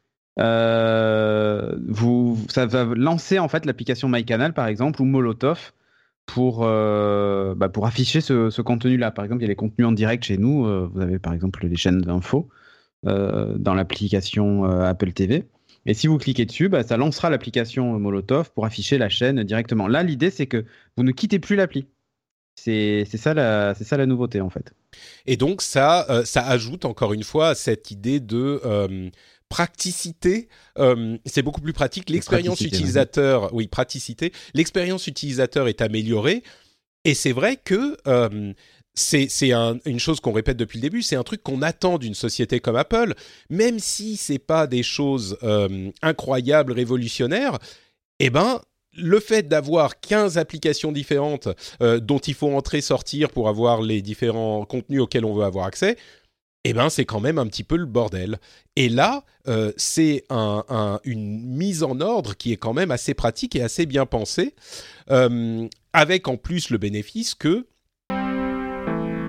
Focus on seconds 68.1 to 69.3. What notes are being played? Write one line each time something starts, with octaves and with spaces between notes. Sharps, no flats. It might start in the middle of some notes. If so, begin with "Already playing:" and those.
Already playing: G3 C4
E3 A3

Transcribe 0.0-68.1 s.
vous, ça va lancer en fait l'application MyCanal, par exemple, ou Molotov pour, euh, bah pour afficher ce, contenu-là. Par exemple, il y a les contenus en direct chez nous. Euh, vous avez par exemple les chaînes d'infos euh, dans l'application Apple TV. Et si vous cliquez dessus, bah, ça lancera l'application Molotov pour afficher la chaîne directement. Là, l'idée, c'est que vous ne quittez plus l'appli. C'est ça, la, ça la nouveauté, en fait. Et donc, ça, ça ajoute encore une fois cette idée de praticité, euh, c'est beaucoup plus pratique. L'expérience utilisateur, oui, praticité. L'expérience utilisateur est améliorée. Et c'est vrai que euh, c'est une chose qu'on répète depuis le début, c'est un truc qu'on attend d'une société comme Apple, même si c'est pas des choses euh, incroyables, révolutionnaires. Eh ben, le fait d'avoir 15 applications différentes dont il faut entrer, sortir pour avoir les différents contenus auxquels on veut avoir accès, eh ben c'est quand même un petit peu le bordel. Et là, euh, c'est une mise en ordre qui est quand même assez pratique et assez bien pensée, euh, avec en plus le bénéfice que